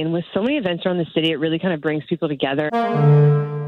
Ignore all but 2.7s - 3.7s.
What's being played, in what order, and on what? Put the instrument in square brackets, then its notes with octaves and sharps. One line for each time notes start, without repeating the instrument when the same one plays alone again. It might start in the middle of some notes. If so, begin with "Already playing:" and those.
[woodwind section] A#3
G#3
D3